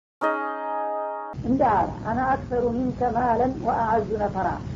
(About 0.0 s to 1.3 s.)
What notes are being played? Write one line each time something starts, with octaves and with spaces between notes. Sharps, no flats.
C#4 D#4 G#4 D#5